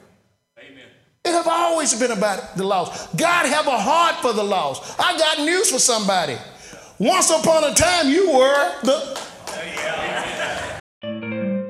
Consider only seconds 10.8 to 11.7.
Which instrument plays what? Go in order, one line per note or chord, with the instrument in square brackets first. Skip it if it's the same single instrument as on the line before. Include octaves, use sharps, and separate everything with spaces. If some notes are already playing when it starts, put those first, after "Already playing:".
[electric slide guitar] A2 D5
A2 A#4
C5
G3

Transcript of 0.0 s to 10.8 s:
Amen. It have always been about the lost. God have a heart for the lost. I got news for somebody. Once upon a time, you were the.